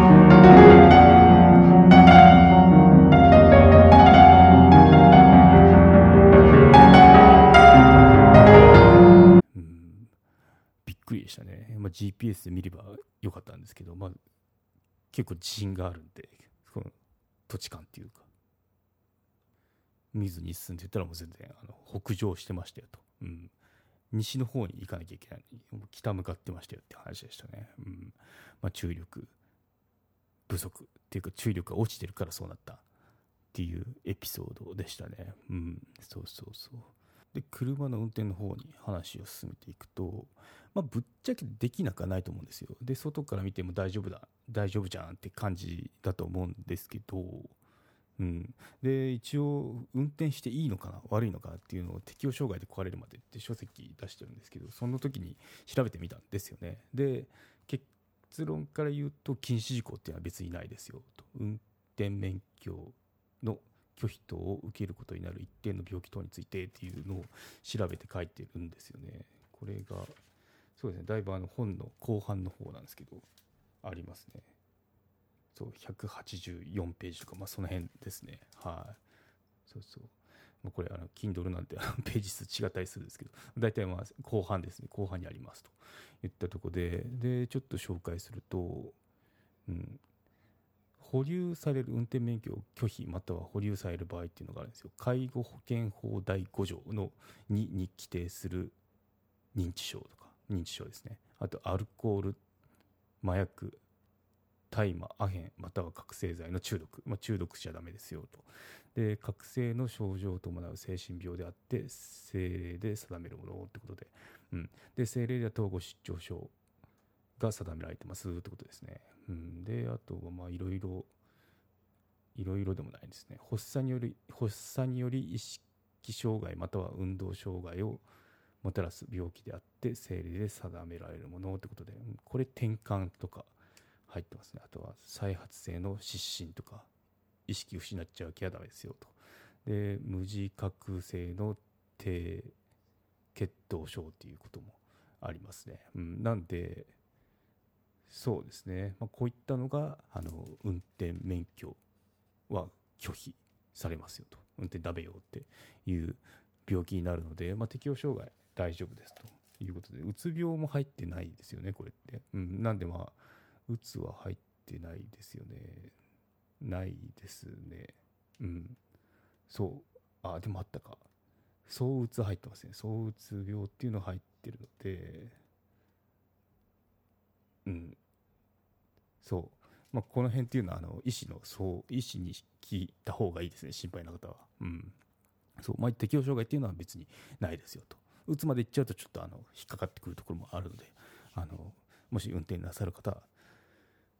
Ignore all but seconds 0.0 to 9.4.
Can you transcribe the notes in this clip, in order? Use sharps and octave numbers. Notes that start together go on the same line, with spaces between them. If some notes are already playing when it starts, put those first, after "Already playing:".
Already playing: D#2 F#3
D#3
F#3 F4
F#4
F2
G#4
F3 F5
A#1 F#5
A#2
F3
F2
F#3
F2 F#5
F5
F2 F#5
F2
F#3
D#3
F2
F1 F5
D#2 D#5
F1 C#5
F1 D#5
F2 G#5
F#5
F5
F2 F#5
F#3
C3
D#3 G#5
F#3 F5
F2 F#5
F2
C2
C2
A#2
C2
D#2
C#3
F#3 G#5
F#3 F#5
C#2
C#2
C#2 F5
C3
G#1
G#2
G#1 D#5
G#4
G#1 A#4
F3 F4
F#2
F#2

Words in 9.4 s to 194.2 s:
うん。びっくりでしたね、まあ、GPS で見ればよかったんですけど、まあ、結構自信があるんでこの土地感っていうか。見ずに進んでいったらもう全然あの北上してましたよと、うん、西の方に行かなきゃいけない。北向かってましたよって話でしたね、うん。まあ、注力不足。っていうか注意力が落ちてるからそうなったっていうエピソードでしたね。うん。そうそうそう。で車の運転の方に話を進めていくと、まあ、ぶっちゃけできなくはないと思うんですよ。で外から見ても大丈夫だ大丈夫じゃんって感じだと思うんですけどうん、で一応運転していいのかな悪いのかなっていうのを適応障害で壊れるまでって書籍出してるんですけどその時に調べてみたんですよね。で結論から言うと禁止事項っていうのは別にないですよと。運転免許の拒否等を受けることになる一定の病気等についてっていうのを調べて書いてるんですよね。これがそうですねだいぶあの本の後半の方なんですけどありますね。そう184ページとか、まあ、その辺ですね。はい。そうそう。まあ、これあの Kindle なんて ページ数違ったりするんですけど大体まあ後半ですね。後半にありますと。いったとこででちょっと紹介すると、うん、保留される運転免許を拒否または保留される場合っていうのがあるんですよ。介護保険法第5条の 2に規定する 認知症とか認知症ですね。あとアルコール麻薬大麻アヘンまたは覚醒剤の中毒、まあ、中毒しちゃだめですよと。で覚醒の症状を伴う精神病であって政令で定めるものってことで,、うん、で政令では統合失調症が定められてますってことですね、うん、であとはまあいろいろいろいろでもないですね。発作により発作により意識障害または運動障害をもたらす病気であって政令で定められるものってことで。これ転換とか。入ってますね。あとは再発性の失神とか意識失っちゃう気はダメですよと。で無自覚性の低血糖症っていうこともありますね、うん、なんでそうですね、まあ、こういったのがあの運転免許は拒否されますよと。運転ダメよっていう病気になるので、まあ、適応障害大丈夫ですということで、うつ病も入ってないですよね、これって。うん、なんでまあ、うつは入ってないですよね。ないですね。うん。そう。あ、でもあったか。躁うつ入ってますね。躁うつ病っていうの入ってるので、うん。そう。まあ、この辺っていうのは、あの、医師の、そう、医師に聞いた方がいいですね、心配な方は。うん。そう、まあ、適応障害っていうのは別にないですよと。うつまで行っちゃうとちょっとあの引っかかってくるところもあるのであのもし運転なさる方は